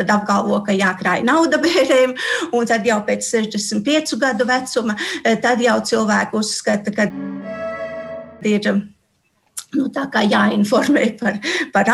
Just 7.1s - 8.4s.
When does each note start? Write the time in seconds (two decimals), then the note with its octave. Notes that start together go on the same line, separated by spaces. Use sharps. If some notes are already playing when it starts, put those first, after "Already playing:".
Already playing: D3 G3 C#4
7.44 E2 D3 A#3 C#5 E5